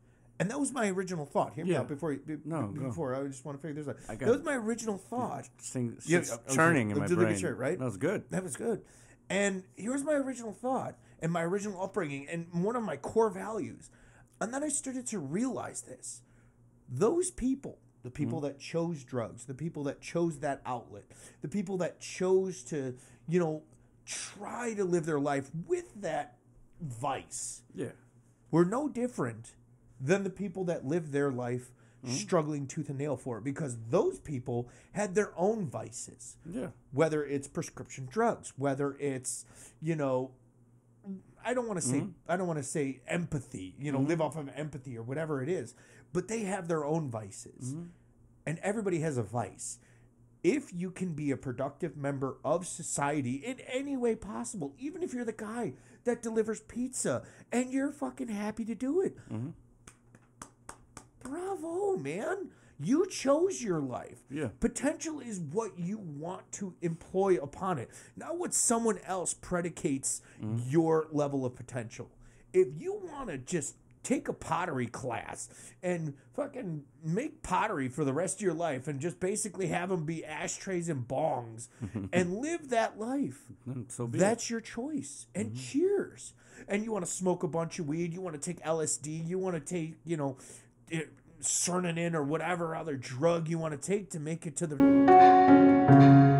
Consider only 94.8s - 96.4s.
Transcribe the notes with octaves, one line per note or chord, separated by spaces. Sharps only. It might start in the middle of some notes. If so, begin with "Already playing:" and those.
Already playing: C#4
F#4
C#4
C#3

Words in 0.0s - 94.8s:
And that was my original thought. Hear me Yeah. out before you, be- No, before I just want to figure this out. I That was my original thought. Thing, Yeah, uh, okay. churning in my brain. shirt, right? That was good. That was good. And here's my original thought and my original upbringing and one of my core values. And then I started to realize this. Those people, the people mm-hmm. that chose drugs, the people that chose that outlet, the people that chose to, you know, try to live their life with that vice Yeah. were no different than the people that lived their life Mm-hmm. struggling tooth and nail for it because those people had their own vices. Yeah. whether it's prescription drugs, whether it's you know, I don't want to say mm-hmm. I don't want to say empathy, you know, mm-hmm. live off of empathy or whatever it is, but they have their own vices, and everybody has a vice. If you can be a productive member of society in any way possible, even if you're the guy that delivers pizza and you're fucking happy to do it, bravo, man. You chose your life. Yeah. Potential is what you want to employ upon it, not what someone else predicates mm-hmm. your level of potential. If you want to just take a pottery class and fucking make pottery for the rest of your life and just basically have them be ashtrays and bongs and live that life. So be it. That's your choice. And mm-hmm. cheers. And you want to smoke a bunch of weed, you want to take LSD, you want to take, you know, it, Cernanin or whatever other drug you want to take to make it to the